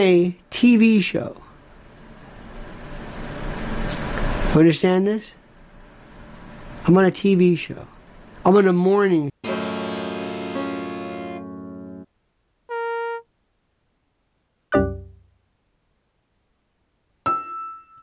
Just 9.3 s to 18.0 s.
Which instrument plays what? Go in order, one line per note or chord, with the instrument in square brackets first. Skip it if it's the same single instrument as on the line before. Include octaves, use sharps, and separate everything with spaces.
[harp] F#2 A2 [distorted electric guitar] F4 D#5
[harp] C#4
[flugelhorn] A#4
[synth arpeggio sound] C2 F#2 G4 D5 D6 F#6
[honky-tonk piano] E6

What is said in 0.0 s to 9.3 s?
a TV show. Understand this? I'm on a TV show. I'm on a morning